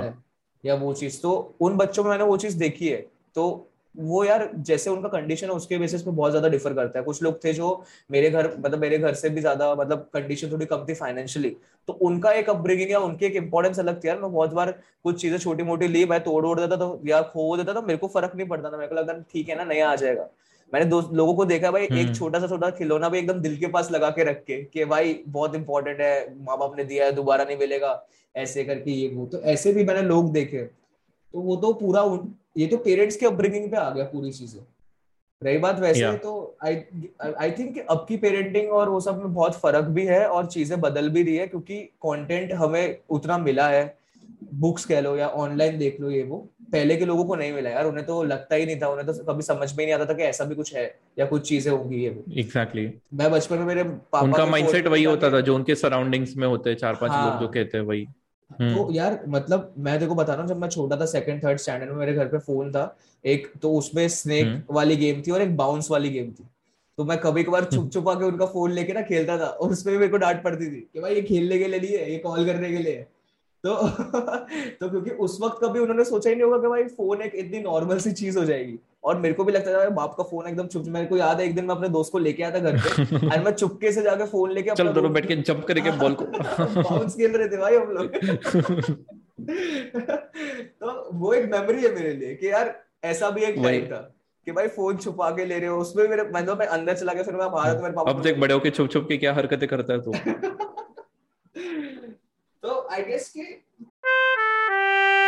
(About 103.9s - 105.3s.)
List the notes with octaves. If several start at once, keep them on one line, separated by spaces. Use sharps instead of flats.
C5
A4
G4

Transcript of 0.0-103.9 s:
है या वो चीज़ तो उन बच्चों में मैंने वो चीज़ देखी है तो वो यार जैसे उनका कंडीशन है उसके बेसिस पे बहुत ज़्यादा डिफर करता है। कुछ लोग थे जो मेरे घर मतलब मेरे घर से भी ज़्यादा मतलब कंडीशन थोड़ी कम थी फाइनेंशियली तो उनका एक अपब्रिंगिंग या उनकी एक इंपॉर्टेंस अलग थी यार। मैं बहुत बार कुछ चीज़ें छोटी मोटी ली मैं तोड़ ओड़ देता तो या खो देता तो मेरे को फ़र्क नहीं पड़ता था। मेरे को लगता ठीक है ना नया आ जाएगा। मैंने दो लोगों को देखा भाई एक हम्म। छोटा सा छोटा खिलौना भी एकदम दिल के पास लगा के रख के कि भाई बहुत इंपॉर्टेंट है माँ बाप ने दिया है दोबारा नहीं मिलेगा ऐसे करके ये वो। तो ऐसे भी मैंने लोग देखे। तो वो तो पूरा ये तो पेरेंट्स के अपब्रिंगिंग पे आ गया पूरी चीज़ें। रही बात वैसे yeah. तो आई आई थिंक अब की पेरेंटिंग और वो सब में बहुत फ़र्क भी है और चीज़ें बदल भी रही है क्योंकि कंटेंट हमें उतना मिला है। बुक्स कह लो या ऑनलाइन देख लो ये वो। पहले के लोगों को नहीं मिला यार उन्हें तो लगता ही नहीं था उन्हें तो कभी समझ में नहीं आता था कि ऐसा भी कुछ है या कुछ चीज़ें होंगी ये वो। Exactly exactly. मैं बचपन में मेरे पापा उनका माइंडसेट वही होता था जो उनके सराउंडिंग्स में होते हैं चार पाँच हाँ, लोग जो कहते हैं वही। तो हम्म। यार मतलब मैं देखो बता रहा हूँ जब मैं छोटा था सेकंड थर्ड स्टैंडर्ड में मेरे घर पे फ़ोन था एक तो उसमें स्नेक हम्म। वाली गेम थी और एक बाउंस वाली गेम थी तो मैं कभी कभार छुप छुपा के उनका फ़ोन लेके ना खेलता था और उसमें भी मेरे को डांट पड़ती थी कि भाई ये खेलने के लिए नहीं है ये कॉल करने के लिए तो तो क्योंकि उस वक्त कभी उन्होंने सोचा ही नहीं होगा कि भाई फ़ोन एक इतनी नॉर्मल सी चीज़ हो जाएगी और मेरे को भी लगता था बाप का फ़ोन एकदम चुप मेरे को याद है एक दिन मैं अपने दोस्त को लेके आया था घर पे और मैं चुपके से जाके फ़ोन लेके चल दोनों बैठ के जंप करके बॉल को बाउंस खेल रहे थे भाई हम लोग। तो वो एक मेमोरी है मेरे लिए कि यार ऐसा भी एक टाइम था कि भाई फ़ोन छुपा के ले रहे हो उसमें मेरे मैं तो मैं अंदर चला गया फिर मैं बाहर तो मेरे पापा अब देख बड़े होके छुप छुप के क्या हरकतें करता है तू। तो आई गेस कि